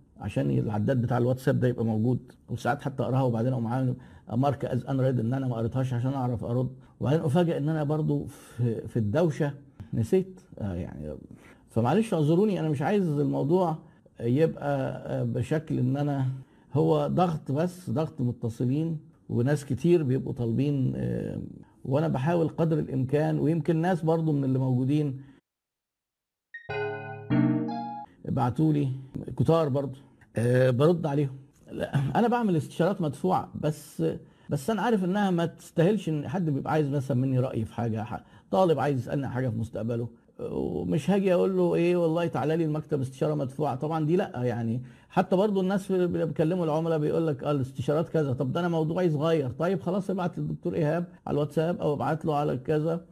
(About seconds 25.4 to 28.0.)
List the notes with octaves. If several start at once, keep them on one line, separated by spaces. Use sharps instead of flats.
A#6
A2 D3 G#4 G5 F#6 D#7
C3 F#3 A#3 D4 D#4 A#4
F5 G#5